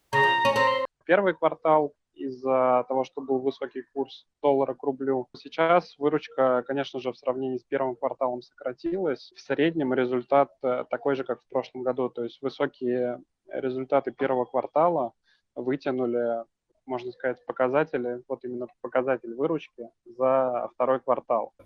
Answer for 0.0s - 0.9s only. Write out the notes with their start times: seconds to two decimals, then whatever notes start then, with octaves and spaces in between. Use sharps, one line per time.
0.13 C#3 A#5
0.23 F3
0.45 C#4
0.55 C4 A#5
0.67 C6